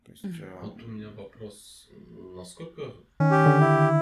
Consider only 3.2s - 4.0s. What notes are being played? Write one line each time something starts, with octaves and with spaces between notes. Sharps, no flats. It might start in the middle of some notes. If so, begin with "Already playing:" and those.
Already playing: D#3 C#4
G4
D3
E4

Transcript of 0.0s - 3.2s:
То есть, вот у меня вопрос, насколько